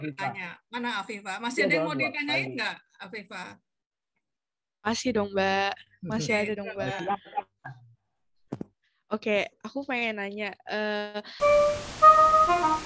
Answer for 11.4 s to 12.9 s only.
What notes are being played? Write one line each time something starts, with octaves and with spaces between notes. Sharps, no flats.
D5
D#5
D#5
D#5
F4
D#4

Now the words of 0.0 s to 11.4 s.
Afifah. bertanya. Mana Afifah? Masih ya, ada yang mau ditanyain nggak Afifah? Masih dong Mbak, masih ada dong Mbak. Oke, aku pengen nanya, uh,